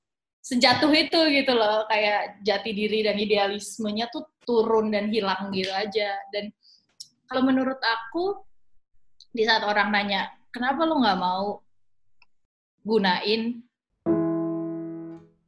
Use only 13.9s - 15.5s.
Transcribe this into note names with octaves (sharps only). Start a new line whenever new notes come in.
E3 G#3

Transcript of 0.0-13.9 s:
sejatuh itu gitu loh kayak jati diri dan idealismenya tuh turun dan hilang gitu aja dan kalau menurut aku di saat orang nanya kenapa lo nggak mau gunain